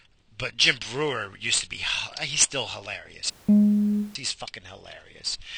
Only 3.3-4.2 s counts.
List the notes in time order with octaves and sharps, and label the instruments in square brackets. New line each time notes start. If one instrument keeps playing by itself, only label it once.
[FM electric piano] G#3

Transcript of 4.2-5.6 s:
He's fucking hilarious.